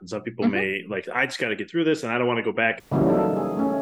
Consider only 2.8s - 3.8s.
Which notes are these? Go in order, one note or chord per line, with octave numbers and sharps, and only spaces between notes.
C#3 E3 F#3 G3 A#3
D#4 A4
G#4
A3 C#4